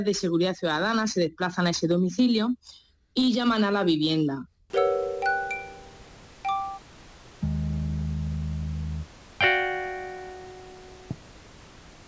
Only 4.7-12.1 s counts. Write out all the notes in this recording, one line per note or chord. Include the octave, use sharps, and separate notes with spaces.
G4 A#4 B4 C#5 F#5 E6
G5 F#6
D7
G5 D6
D#2 D#3 G#3
F#4 D5 F5 G5